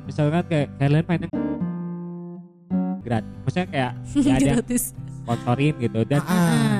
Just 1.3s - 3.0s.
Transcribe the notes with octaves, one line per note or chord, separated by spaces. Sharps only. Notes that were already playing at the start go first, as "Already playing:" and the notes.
D2 A#3 C4 D4 D#4
F3
F#3 C#4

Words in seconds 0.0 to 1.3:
misalkan kayak kalian pengen